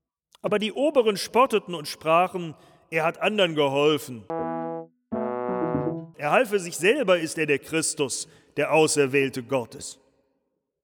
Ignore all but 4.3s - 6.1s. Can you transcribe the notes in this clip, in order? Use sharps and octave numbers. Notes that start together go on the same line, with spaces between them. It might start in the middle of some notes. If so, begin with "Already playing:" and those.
Already playing: E3
B3
B2 A3
F#3
E3
D3
E3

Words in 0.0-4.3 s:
Aber die Oberen spotteten und sprachen, er hat anderen geholfen.